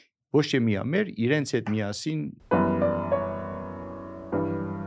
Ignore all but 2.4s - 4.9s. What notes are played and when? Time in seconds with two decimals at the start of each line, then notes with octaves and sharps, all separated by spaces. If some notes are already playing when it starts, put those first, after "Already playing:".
2.51 F#2 E3 G3 B3 B4
2.82 D5
3.12 C#5
4.32 G2 E3 G3